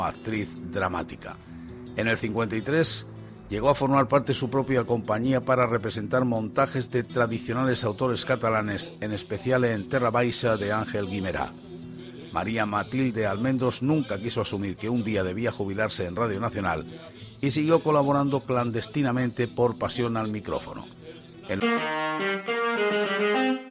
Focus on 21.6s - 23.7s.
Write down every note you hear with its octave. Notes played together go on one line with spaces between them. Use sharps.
A#3
D#3
G3
A#3
G#3
G#3
G3
G#3
C4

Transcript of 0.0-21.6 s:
actriz dramática. En el 53 Llegó a formar parte de su propia compañía para representar montajes de tradicionales autores catalanes, en especial en Terra Baixa de Ángel Guimerá. María Matilde Almendros nunca quiso asumir que un día debía jubilarse en Radio Nacional y siguió colaborando clandestinamente por pasión al micrófono. En